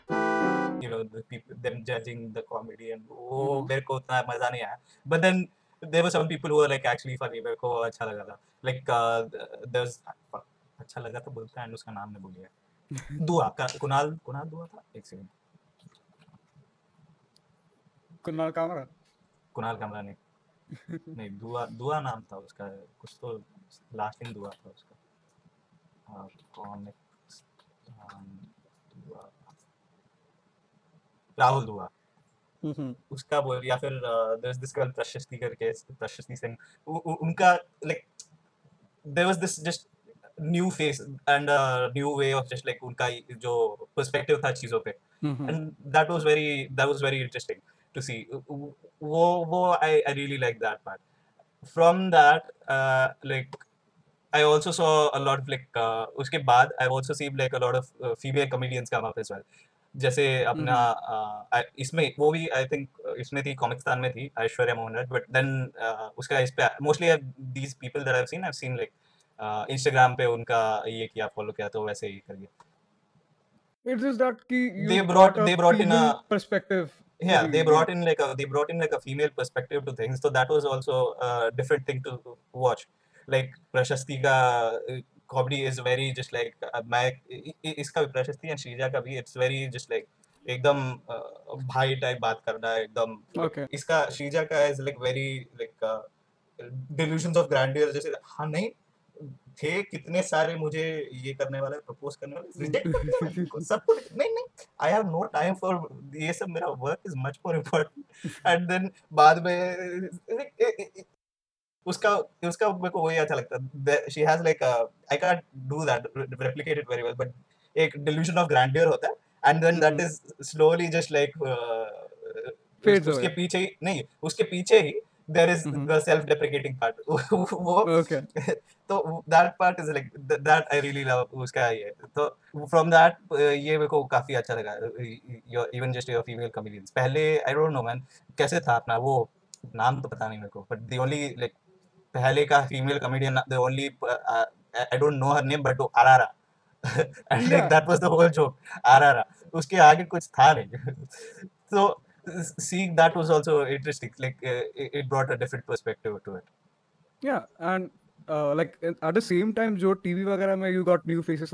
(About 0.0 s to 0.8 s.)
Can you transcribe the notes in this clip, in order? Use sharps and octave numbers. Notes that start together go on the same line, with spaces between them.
E3 A3 E4 G4 B4
D#3 F#3 C4 F#4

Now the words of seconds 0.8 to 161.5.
the people them judging the comedy and वो Mhm. मेरे को उतना मज़ा नहीं आया. But then there were some people who were like actually funny मेरे को अच्छा लगा था like uh, there's अच्छा लगा तो बोलता है and उसका नाम नहीं गया दुआ कुणाल कुणाल दुआ था एक सेकंड कुणाल कामरा कुणाल कमरा नहीं नहीं दुआ दुआ नाम था उसका कुछ तो लास्ट इन दुआ था उसका कौन um, दुआ राहुल दुआ हम्म उसका बोल या फिर there's this girl प्रशस्ति करके प्रशस्ति सिंह उनका like there was this just new face and a new way of just like उनका जो perspective था चीज़ों पे हम्म and that was very that was very interesting to see wo wo I, I really like that part from that uh, like I also saw a lot of like uh, उसके बाद I've also seen like a lot of uh, female comedians come up as well जैसे अपना uh, इसमें वो भी I think इसमें थी कॉमिक्सतान में थी ऐश्वर्या मोहन बट देन उसका इस पे mostly these people that I seen I seen like Instagram पे उनका ये किया फॉलो किया तो वैसे ही कर इट इज़ दैट कि they brought they brought in a perspective या they brought in like a they brought in like a female perspective to things so that was also a different thing to watch like Prashasti का comedy is very just like मैं इसका भी Prashasti and Shreeja का भी it's very just like एकदम भाई type बात करना एकदम इसका श्रीजा का is like very like delusion of grandeur जैसे हाँ नहीं थे कितने सारे मुझे ये करने वाले प्रपोज करने वाले रिजेक्ट सब कुछ नहीं नहीं I have no time for ये सब मेरा work is much more important and then बाद में उसका उसका मेरे को वही अच्छा लगता she has like I can't do that replicate it very well but एक डिल्यूजन ऑफ़ ग्रैंडियर होता है। And then that is slowly just like उसके पीछे ही नहीं उसके पीछे ही is Mhm. The self deprecating part वो Okay. तो that part is like that I really love उसका ये तो फ्रॉम दैट ये मेरे को काफ़ी अच्छा लगा your even just your female comedians पहले आई डोंट नो मैन कैसे था अपना वो नाम तो पता नहीं मेरे को बट द ओनली लाइक पहले का female comedian the only I don't know her name but वो आरारा like Yeah. That was the whole joke आरारा उसके आगे कुछ था नहीं so seeing that was also interesting like uh, it, it brought a different perspective to it Yeah, and uh, like in- at the same time, जो TV वगैरह में you got new faces